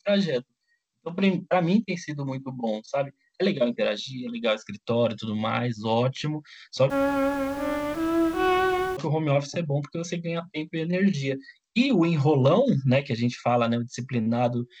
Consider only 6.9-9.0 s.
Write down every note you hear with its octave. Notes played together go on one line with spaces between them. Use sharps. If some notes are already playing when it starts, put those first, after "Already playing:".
Already playing: C#4
D4
E4
F#4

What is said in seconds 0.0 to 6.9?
trajeto. Então, para mim, tem sido muito bom, sabe? É legal interagir, é legal escritório e tudo mais, ótimo. Só